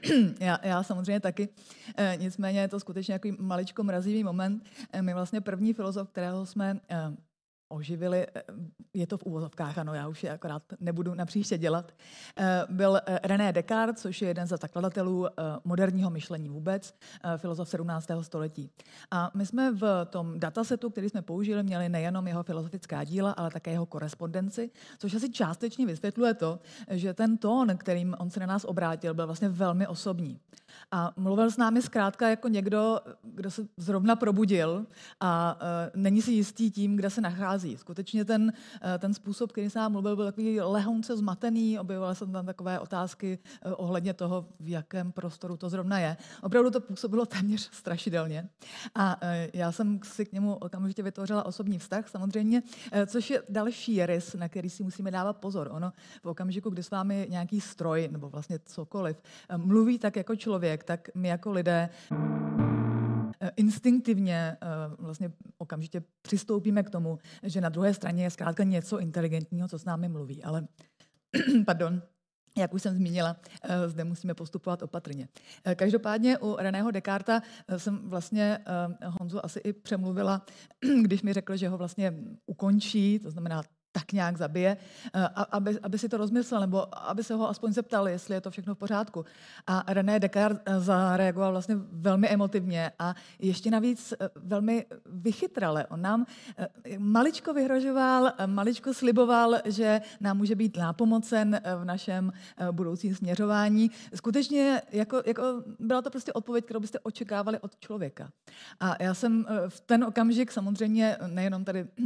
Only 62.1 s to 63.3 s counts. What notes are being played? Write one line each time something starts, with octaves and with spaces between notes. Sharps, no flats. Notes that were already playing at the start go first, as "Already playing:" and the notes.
Already playing: D#3 A3 D4
A#2 A3 D4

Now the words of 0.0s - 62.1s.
já, já samozřejmě taky. E, nicméně je to skutečně takový maličko mrazivý moment. E, my vlastně první filozof, kterého jsme e, oživili, eh, je to v úvozovkách, ano, já už je akorát nebudu na příště dělat, eh, byl eh, René Descartes, což je jeden ze zakladatelů moderního myšlení vůbec, filozof 17. století. A my jsme v tom datasetu, který jsme použili, měli nejenom jeho filozofická díla, ale také jeho korespondenci, což asi částečně vysvětluje to, že ten tón, kterým on se na nás obrátil, byl vlastně velmi osobní. A mluvil s námi zkrátka jako někdo, kdo se zrovna probudil a není si jistý tím, kde se nachází nachází. Skutečně ten, eh, ten způsob, který jsem mluvil, byl takový lehonce zmatený, objevovaly se tam takové otázky eh, ohledně toho, v jakém prostoru to zrovna je. Opravdu to působilo téměř strašidelně. A eh, já jsem si k němu okamžitě vytvořila osobní vztah, samozřejmě, což je další rys, na který si musíme dávat pozor. Ono v okamžiku, kdy s vámi nějaký stroj nebo vlastně cokoliv mluví tak jako člověk, tak my jako lidé